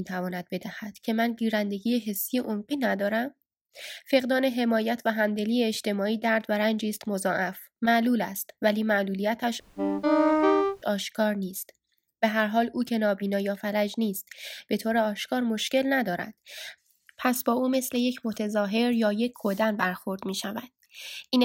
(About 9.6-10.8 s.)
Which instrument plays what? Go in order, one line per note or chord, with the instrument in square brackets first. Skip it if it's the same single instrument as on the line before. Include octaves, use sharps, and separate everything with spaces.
[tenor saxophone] G3 [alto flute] D4
[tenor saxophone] D4 [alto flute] D#4
[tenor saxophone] G4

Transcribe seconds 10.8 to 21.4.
آشکار نیست به هر حال او که نابینا یا فلج نیست به طور آشکار مشکل ندارد پس با او مثل یک متظاهر یا یک کودن برخورد می شود. این